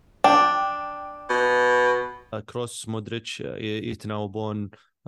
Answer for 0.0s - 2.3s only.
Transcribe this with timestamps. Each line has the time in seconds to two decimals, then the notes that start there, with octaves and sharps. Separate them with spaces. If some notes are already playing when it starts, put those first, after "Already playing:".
0.24 D4 G5
1.30 B2